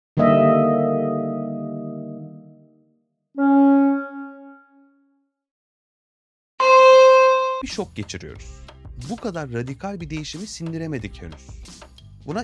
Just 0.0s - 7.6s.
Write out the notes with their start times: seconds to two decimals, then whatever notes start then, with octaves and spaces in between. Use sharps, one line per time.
0.17 D3 D#3 G3 A#3 D#5 E5
3.37 C#4
6.60 C5 C6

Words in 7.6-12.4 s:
bir şok geçiriyoruz. Bu kadar radikal bir değişimi sindiremedik henüz. Buna